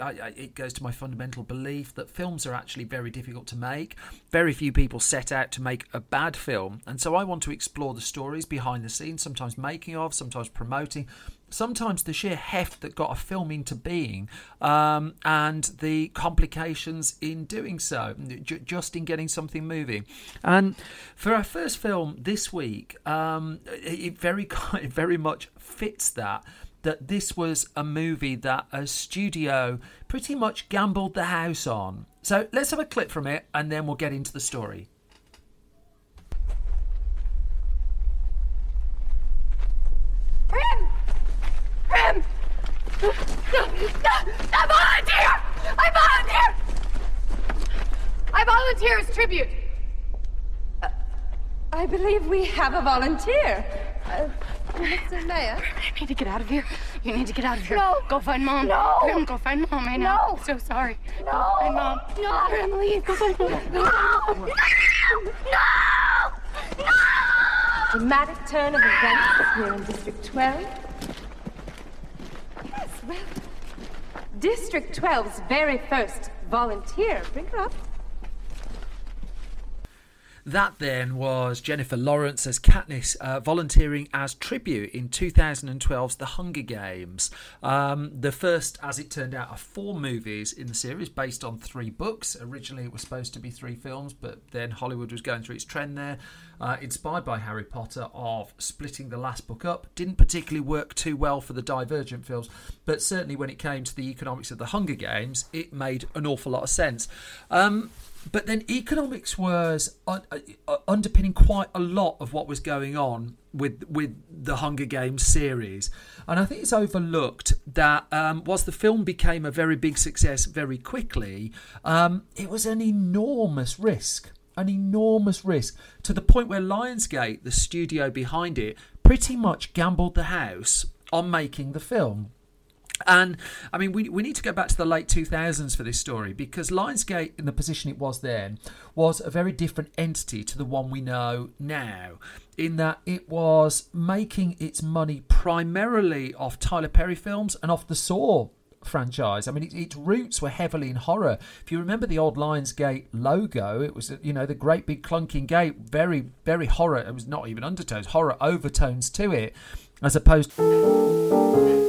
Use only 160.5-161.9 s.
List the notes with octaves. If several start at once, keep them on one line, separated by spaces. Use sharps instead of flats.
E3 A4
G3 A#3 D4 G4
E3
G3 A#3 D4 G4
C#2 G#4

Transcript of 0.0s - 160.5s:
I, I, it goes to my fundamental belief that films are actually very difficult to make. Very few people set out to make a bad film, and so I want to explore the stories behind the scenes, sometimes making of, sometimes promoting, sometimes the sheer heft that got a film into being um, and the complications in doing so, j- just in getting something moving. And for our first film this week, um, it very it very much fits that. That this was a movie that a studio pretty much gambled the house on. So let's have a clip from it and then we'll get into the story. I volunteer! I volunteer! I volunteer as tribute. Uh, I believe we have a volunteer. Uh, Mr. Mayor? You need to get out of here. You need to get out of here. No. Go find mom. No. Go find mom right now. No. I'm so sorry. No. Go find mom. No. Prim, leave. Go find mom. No! No! No! dramatic turn of events here in District 12. District 12's very first volunteer. Bring her up. That then was Jennifer Lawrence as Katniss uh, volunteering as tribute in 2012's The Hunger Games. Um, the first, as it turned out, of four movies in the series based on three books. Originally, it was supposed to be three films, but then Hollywood was going through its trend there. Uh, inspired by Harry Potter, of splitting the last book up. Didn't particularly work too well for the Divergent films, but certainly when it came to the economics of The Hunger Games, it made an awful lot of sense. Um, but then economics was uh, underpinning quite a lot of what was going on with with the Hunger Games series, and I think it's overlooked that um, whilst the film became a very big success very quickly, um, it was an enormous risk, an enormous risk to the point where Lionsgate, the studio behind it, pretty much gambled the house on making the film. And I mean, we, we need to go back to the late 2000s for this story because Lionsgate, in the position it was then, was a very different entity to the one we know now, in that it was making its money primarily off Tyler Perry films and off the Saw franchise. I mean, it, its roots were heavily in horror. If you remember the old Lionsgate logo, it was you know the great big clunking gate, very very horror. It was not even undertones, horror overtones to it, as opposed